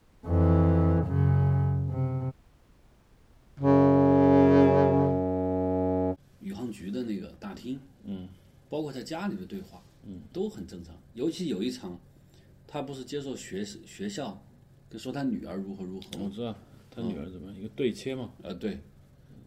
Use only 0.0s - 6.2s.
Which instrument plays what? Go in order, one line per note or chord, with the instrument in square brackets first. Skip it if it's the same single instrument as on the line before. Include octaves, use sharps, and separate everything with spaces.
[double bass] F2 E3
F#2 C#3
C3
[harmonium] F#2 [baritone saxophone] C#3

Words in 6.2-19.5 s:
宇航局的那个大厅，嗯，包括在家里的对话，嗯，都很正常。尤其有一场，他不是接受学学校跟说他女儿如何如何吗？我知道他女儿怎么样一个对切嘛，呃，对，